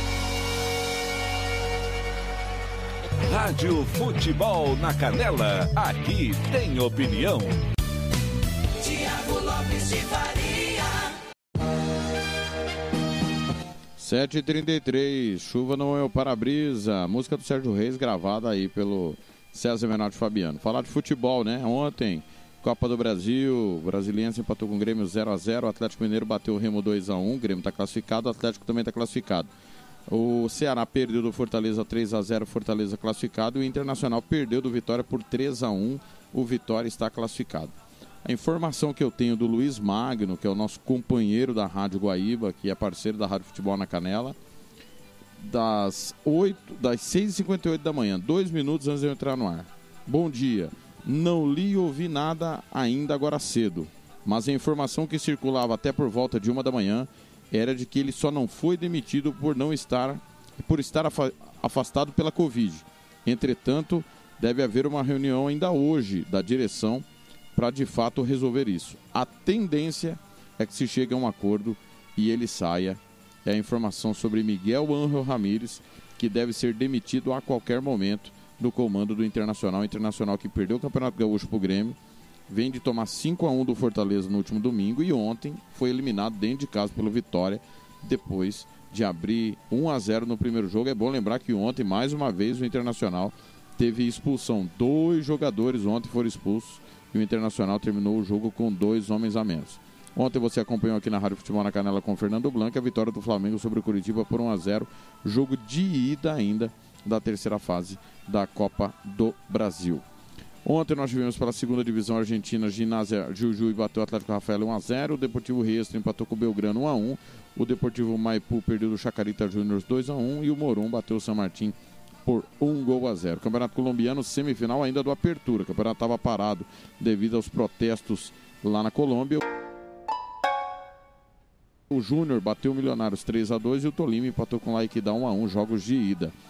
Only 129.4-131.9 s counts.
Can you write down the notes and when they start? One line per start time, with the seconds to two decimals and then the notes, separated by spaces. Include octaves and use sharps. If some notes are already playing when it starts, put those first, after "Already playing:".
129.41 F3 A#3 D4
130.08 A5 B5
130.44 C5 C#5 F#5 G#5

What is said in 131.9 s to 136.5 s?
O Júnior bateu o Milionários 3 a 2 e o Tolima empatou com o Laikidá 1 a 1 jogos de ida.